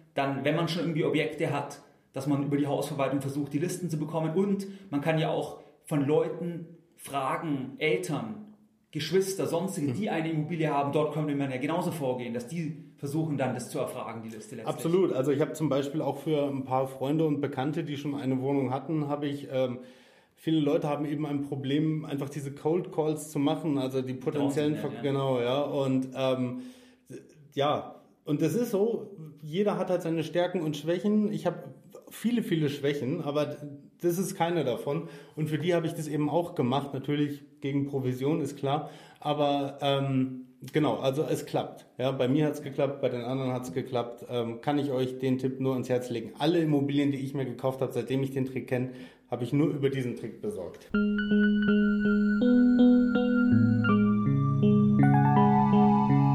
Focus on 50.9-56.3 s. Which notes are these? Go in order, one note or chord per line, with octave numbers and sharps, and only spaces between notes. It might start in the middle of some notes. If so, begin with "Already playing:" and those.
G#3 F6
F#6
G#3
F#6
F#6
G#3 F6
G#3
B3
B3
B3 F6
A2
F6
G#3 D6
C#3
G#3
C#3 F#5
G#5
A5
G#3 B5
G#3
C#3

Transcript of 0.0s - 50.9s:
Dann, wenn man schon irgendwie Objekte hat, dass man über die Hausverwaltung versucht, die Listen zu bekommen. Und man kann ja auch von Leuten fragen, Eltern, Geschwister, sonstige, die eine Immobilie haben, dort könnte man ja genauso vorgehen, dass die versuchen dann das zu erfragen, die Liste letztlich. Absolut. Also ich habe zum Beispiel auch für ein paar Freunde und Bekannte, die schon eine Wohnung hatten, habe ich ähm, viele Leute haben eben ein Problem, einfach diese Cold Calls zu machen, also die potenziellen, Ver ja. genau, ja und ähm, ja. Und das ist so, jeder hat halt seine Stärken und Schwächen. Ich habe viele, viele Schwächen, aber das ist keine davon. Und für die habe ich das eben auch gemacht. Natürlich gegen Provision ist klar. Aber ähm, genau, also es klappt. Ja, bei mir hat es geklappt, bei den anderen hat es geklappt. Ähm, kann ich euch den Tipp nur ans Herz legen. Alle Immobilien, die ich mir gekauft habe, seitdem ich den Trick kenne, habe ich nur über diesen Trick besorgt.